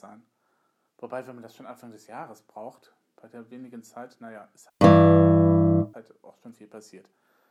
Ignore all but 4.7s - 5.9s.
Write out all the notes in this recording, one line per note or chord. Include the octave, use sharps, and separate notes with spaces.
G2 E3